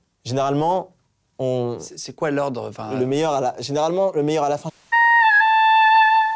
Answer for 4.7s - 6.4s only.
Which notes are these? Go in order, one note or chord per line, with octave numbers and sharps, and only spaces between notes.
A#5
A5
G#5
A5